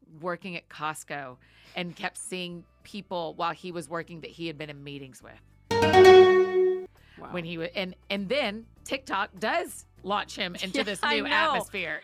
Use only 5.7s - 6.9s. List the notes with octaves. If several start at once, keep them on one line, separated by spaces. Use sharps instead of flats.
A#4
D#4
F#4
F#4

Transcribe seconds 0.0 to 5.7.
working at Costco and kept seeing people while he was working that he had been in meetings with.